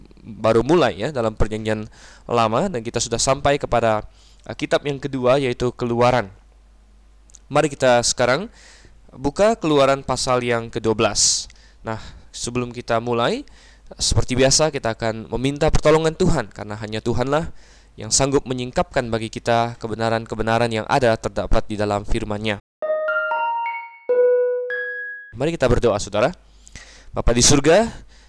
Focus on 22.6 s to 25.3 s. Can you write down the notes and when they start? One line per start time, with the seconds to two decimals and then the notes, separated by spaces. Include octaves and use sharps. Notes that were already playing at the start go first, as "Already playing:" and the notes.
22.82 D#5
23.08 F6
23.31 A#5
23.66 C#7
24.09 B4
24.70 G#6